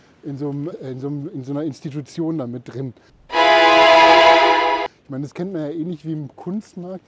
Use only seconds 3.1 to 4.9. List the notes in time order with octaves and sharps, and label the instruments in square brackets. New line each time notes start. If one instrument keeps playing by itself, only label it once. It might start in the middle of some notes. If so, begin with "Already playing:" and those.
[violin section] E4 F4 G#4 B4 G#5 B5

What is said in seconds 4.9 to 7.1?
Ich meine, das kennt man ja ähnlich wie im Kunstmarkt.